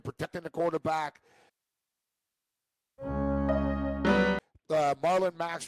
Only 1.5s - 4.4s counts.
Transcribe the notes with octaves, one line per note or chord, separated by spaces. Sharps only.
C#2 C#4
D#5
F#3 G3 B3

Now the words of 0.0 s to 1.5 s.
protecting the quarterback.